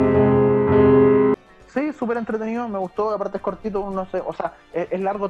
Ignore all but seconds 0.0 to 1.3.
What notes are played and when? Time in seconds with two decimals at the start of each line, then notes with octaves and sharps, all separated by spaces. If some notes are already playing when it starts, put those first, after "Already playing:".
Already playing: F2 C3 G#3
0.14 F2 C3 G#3
0.67 F2 C3 G#3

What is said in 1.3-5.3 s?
Sí, súper entretenido, me gustó, aparte es cortito, uno se, o sea, es, es largo